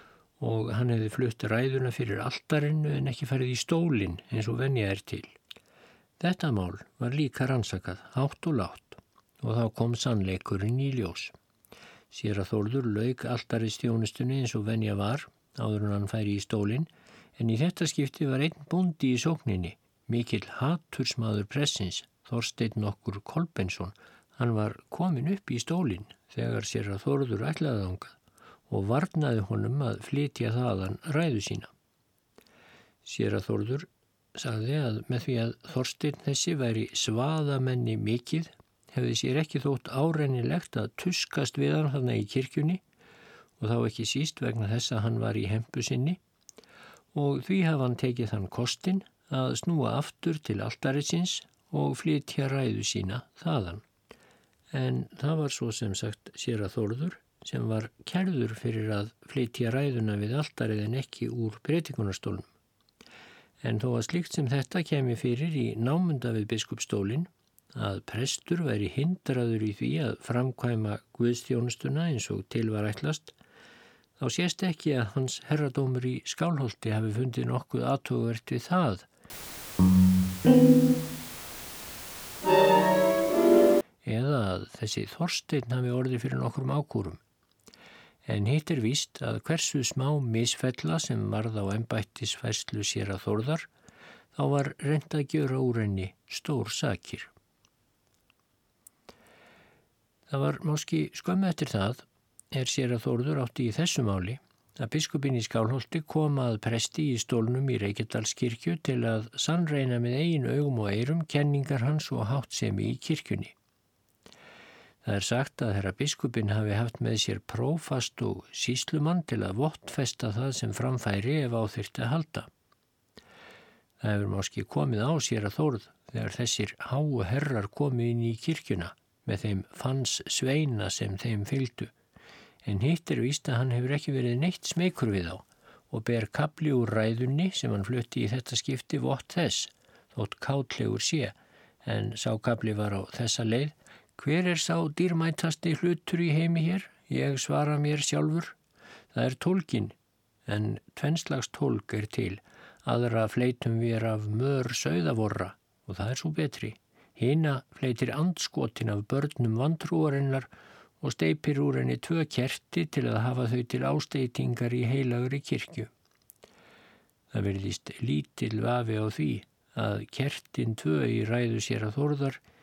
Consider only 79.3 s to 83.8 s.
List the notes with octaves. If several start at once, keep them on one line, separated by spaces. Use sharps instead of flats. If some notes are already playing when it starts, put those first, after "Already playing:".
F#2
D#3 B3 C4
D#3 F#3 G3 D#4 A5 A#5
E4 C#5
G3 G#3 B3 D4 E4 F4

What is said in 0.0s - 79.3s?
og hann hefði flutt ræðuna fyrir aldarinu en ekki farið í stólinn eins og venja er til. Þetta mál var líka rannsakað, hátt og látt og þá kom sannleikurinn í ljós. Sér að Þórður laug alltari stjónustunni eins og venja var áður en hann færi í stólinn en í þetta skipti var einn búndi í sókninni, mikill hattursmaður pressins Þorstein okkur Kolbensson, hann var komin upp í stólinn þegar sér að Þorður ætlaði ángað og varnaði honum að flytja þaðan ræðu sína. Sér að Þorður sagði að með því að Þorstein þessi væri svaðamenni mikill hefði sér ekki þótt árennilegt að tuskast við hann þarna í kirkjunni og þá ekki síst vegna þess að hann var í hempu sinni og því hafa hann tekið þann kostin að snúa aftur til alltaritsins og flytja ræðu sína þaðan. En það var svo sem sagt sér að Þórður sem var kærður fyrir að flytja ræðuna við alltarið en ekki úr breytikunarstólum. En þó að slikt sem þetta kemi fyrir í námunda við biskupstólinn að prestur væri hindraður í því að framkvæma Guðstjónustuna eins og til var ætlast, þá sést ekki að hans herradómur í skálholti hafi fundið nokkuð aðtóvert við það